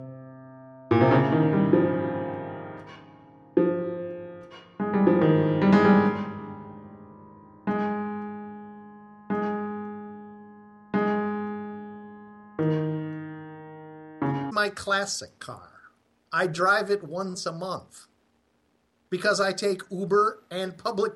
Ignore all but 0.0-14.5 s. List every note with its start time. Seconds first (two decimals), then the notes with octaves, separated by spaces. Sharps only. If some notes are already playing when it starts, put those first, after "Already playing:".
Already playing: C3
0.91 A#2
1.01 C3
1.11 C#3
1.32 D#3
1.53 G3
1.73 F3
3.57 F3
4.80 G#3
4.93 G3
5.07 F3
5.21 D#3
5.62 G3
5.72 G#3
5.85 G3
7.67 G#3
9.30 G#3
10.94 G#3
12.59 D#3
14.22 C#3